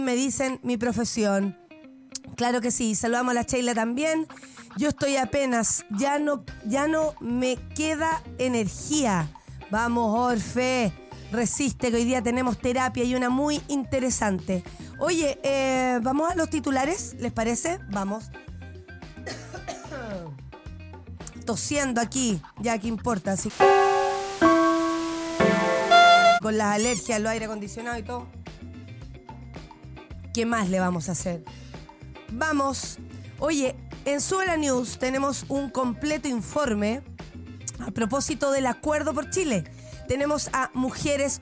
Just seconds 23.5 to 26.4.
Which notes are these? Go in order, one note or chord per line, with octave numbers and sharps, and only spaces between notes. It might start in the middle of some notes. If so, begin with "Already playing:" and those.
G4 C#5 F#5 G#5
E4 C#6 G6
F3 G3 A3
F5